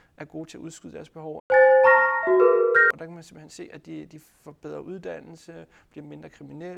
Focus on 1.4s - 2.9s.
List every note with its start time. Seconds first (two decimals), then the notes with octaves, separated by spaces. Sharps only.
1.50 C5 G#5 A6
1.84 A5 A#5 C#6 F6 A#6
2.23 F#4 E5
2.40 G#4 A#4 B4
2.75 F6 G6 A#6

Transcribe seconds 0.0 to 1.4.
er gode til at udskyde deres behov.